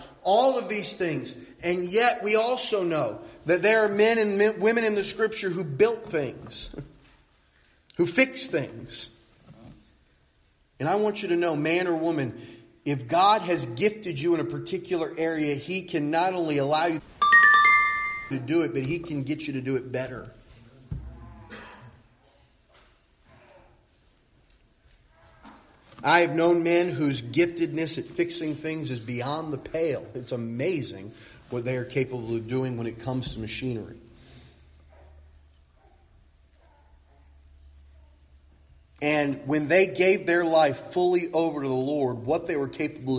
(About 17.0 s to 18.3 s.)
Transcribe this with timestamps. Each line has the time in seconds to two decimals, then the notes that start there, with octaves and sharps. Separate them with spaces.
17.22 D6
17.32 A#6
17.43 A6
17.54 D6
17.65 C7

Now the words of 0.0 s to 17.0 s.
All of these things. And yet we also know that there are men and women in the scripture who built things, who fixed things. And I want you to know, man or woman, if God has gifted you in a particular area, He can not only allow you